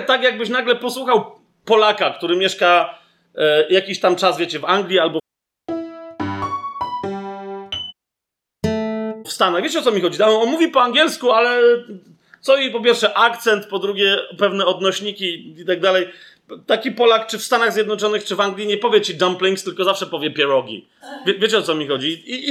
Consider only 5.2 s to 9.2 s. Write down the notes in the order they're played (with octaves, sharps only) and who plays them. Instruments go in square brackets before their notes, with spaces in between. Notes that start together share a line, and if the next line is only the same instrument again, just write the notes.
[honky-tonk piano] E4
G2
C#6
B5
G3
F#7
[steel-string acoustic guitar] A3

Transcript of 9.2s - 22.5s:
w Stanach. Wiecie o co mi chodzi? On, mówi po angielsku, ale co i po pierwsze akcent, po drugie pewne odnośniki i tak dalej taki Polak, czy w Stanach Zjednoczonych, czy w Anglii, nie powie ci dumplings, tylko zawsze powie pierogi. Wie, wiecie o co mi chodzi? I,